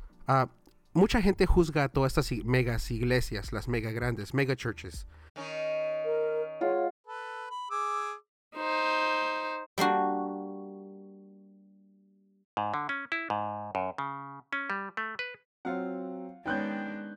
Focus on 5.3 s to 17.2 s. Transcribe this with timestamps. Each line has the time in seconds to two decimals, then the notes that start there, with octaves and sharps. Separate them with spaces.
5.36 D#3 C#4 D#4
6.04 A#4
6.61 G#3 F4 C#5 F#5
7.07 A4 B4
7.51 B5
7.71 G#4 D6 E6
8.57 D#4 C5
9.78 G3 A#3 D4 F#4
12.57 G#2
12.74 D3
12.89 C#4
13.12 E4
13.30 G#2
13.75 F#2
13.98 C#3
14.53 C#4
14.70 G3
14.97 A3
15.19 B4
15.65 F#3 C4 F4 F5 F#5
16.46 D#3 G#3 B3 C#4 D4 G5 F#6 G6